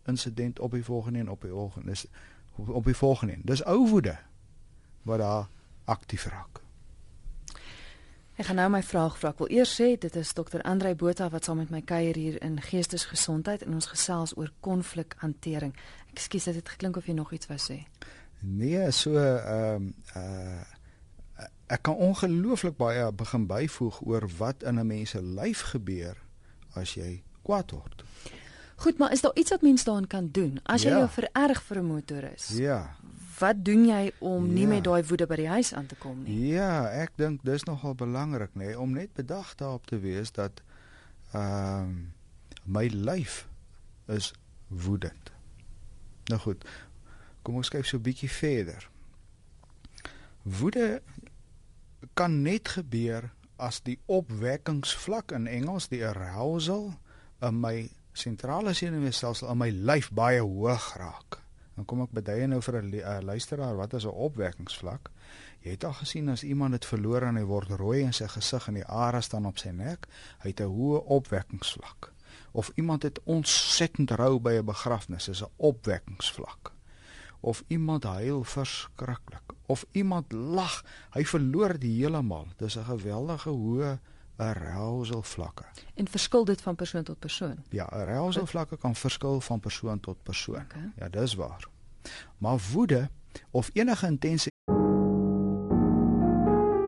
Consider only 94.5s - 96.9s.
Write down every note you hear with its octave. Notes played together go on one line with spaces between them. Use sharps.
G1 G2 D#3 G#4
A#1 G#2 D#3
F4
G#4
F4
G4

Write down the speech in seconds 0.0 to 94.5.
insident op die volgende en op die volgende is op die volgende. Dis ou woede wat daar aktief raak. Ek gaan nou my vraag vra. Ek wil eers sê dit is Dr. Andrei Botha wat saam met my kuier hier in Geestesgesondheid en ons gesels oor konflikhantering. Ekskuus, dit het geklink of jy nog iets wou sê. Nee, so ehm uh, uh ek kan ongelooflik baie begin byvoeg oor wat in 'n mens se lyf gebeur as jy kwaad word. Goed, maar is daar iets wat mens daaraan kan doen as jy ja. jou vererg vir 'n motoris? Ja. Wat doen jy om ja. nie met daai woede by die huis aan te kom nie? Ja, ek dink dis nogal belangrik nê, nee, om net bedag daarop te wees dat ehm um, my lyf is woedend. Nou goed. Kom ons kyk so 'n bietjie verder. Woede kan net gebeur as die opwekkingsvlak in Engels die arousal in my sentrale senuweestelsel in my lyf baie hoog raak. Dan kom ek beduie nou vir 'n uh, luisteraar wat is 'n opwekkingsvlak? Jy het al gesien as iemand het verloor en hy word rooi in sy gesig en die are staan op sy nek, hy het 'n hoë opwekkingsvlak. Of iemand het ontsettend rou by 'n begrafnis, is 'n opwekkingsvlak. Of iemand huil verskriklik, of iemand lag, hy verloor die heeltemal. Dis 'n geweldige hoë arousal vlakke. En verskil dit van persoon tot persoon? Ja, arousal vlakke kan verskil van persoon tot persoon. Okay. Ja, dis waar. Maar woede of enige intense